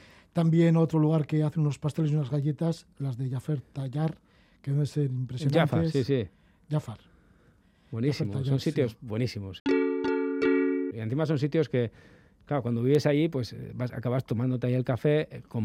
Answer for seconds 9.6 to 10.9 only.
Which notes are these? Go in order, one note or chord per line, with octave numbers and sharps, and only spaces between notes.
C#4 F#4 A4
C#4 F#4 A4
C#4 F#4 A4